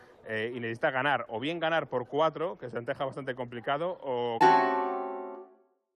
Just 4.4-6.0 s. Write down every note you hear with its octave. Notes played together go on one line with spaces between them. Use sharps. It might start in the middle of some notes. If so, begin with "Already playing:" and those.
A3 C4 C#4 F#4 G4 A5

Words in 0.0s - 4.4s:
eh, y necesita ganar, o bien ganar por cuatro, que se anteja bastante complicado, o